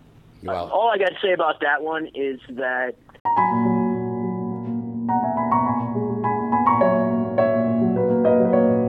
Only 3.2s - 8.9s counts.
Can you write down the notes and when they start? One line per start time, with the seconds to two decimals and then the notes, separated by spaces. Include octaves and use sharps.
3.25 A#5
3.36 F#3 G#5 B5
3.51 A#2
3.65 F#3
3.80 A#2
3.94 A#2
4.09 A#2
4.23 F#3
4.38 A#2
4.51 A#3
4.66 A#3
4.80 A#3
4.94 A#3
5.09 B2 F#5 A#5
5.23 A#3 E5 G#5
5.37 A#3 G#5 B5
5.51 B2 A#5 C#6
5.66 A#2 G#5 B5
5.81 A#2
5.95 G#3
6.10 G#3
6.23 G#3 G#5 B5
6.39 A#2
6.52 B3 G#5 B5
6.66 A#2 A#5 C#6
6.81 F#3 C#5 E5
6.95 A#3
7.10 A#3
7.24 A#3
7.38 A#3 C#5 E5
7.53 A#2
7.68 A#2
7.81 F#3
7.96 A#3 B4
8.10 A#3
8.24 A#3 B4 D#5
8.39 F#3
8.45 B4
8.53 A#3 C#5
8.67 A#2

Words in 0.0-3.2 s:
Well, All I got to say about that one is that